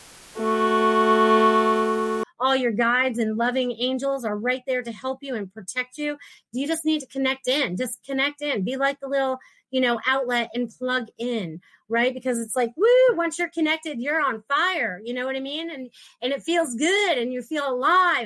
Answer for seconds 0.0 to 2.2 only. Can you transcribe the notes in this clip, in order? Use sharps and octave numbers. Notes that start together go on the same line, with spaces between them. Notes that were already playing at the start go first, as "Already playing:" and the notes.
A3 F#4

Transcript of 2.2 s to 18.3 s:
All your guides and loving angels are right there to help you and protect you. You just need to connect in, just connect in, be like the little you know, outlet and plug in, right? Because it's like, woo, once you're connected, you're on fire. You know what I mean? And and it feels good and you feel alive.